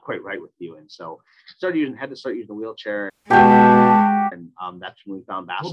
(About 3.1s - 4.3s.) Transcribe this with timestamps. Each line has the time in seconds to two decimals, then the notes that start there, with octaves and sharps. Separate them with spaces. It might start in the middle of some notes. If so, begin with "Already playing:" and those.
3.30 B2 G#3 F#4 G4 A5